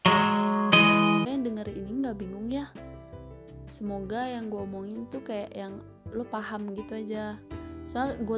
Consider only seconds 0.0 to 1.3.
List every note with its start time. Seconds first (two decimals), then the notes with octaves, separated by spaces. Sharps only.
0.06 F#3 G#3
0.73 E3 G#3 D#5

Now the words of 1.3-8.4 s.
yang denger ini nggak bingung ya. Semoga yang gue omongin tuh kayak yang lo paham gitu aja. Soal gue